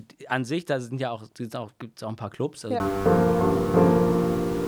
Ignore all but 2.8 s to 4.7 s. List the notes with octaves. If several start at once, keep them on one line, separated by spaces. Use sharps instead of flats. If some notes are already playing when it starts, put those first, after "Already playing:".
Already playing: G2
F3 A#3
G2
F3 A#3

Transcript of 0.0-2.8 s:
an sich, da sind ja auch, auch, gibt's auch ein paar Clubs. Also Ja.